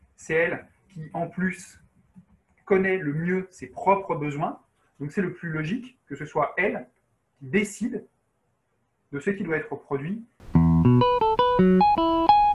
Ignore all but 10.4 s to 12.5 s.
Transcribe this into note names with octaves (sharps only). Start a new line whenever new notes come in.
E2
B2
B4
A4
B4
F#3
G#5
E4
G#5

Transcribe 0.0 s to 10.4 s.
c'est elle qui, en plus, connaît le mieux ses propres besoins, donc c'est le plus logique que ce soit elle qui décide de ce qui doit être produit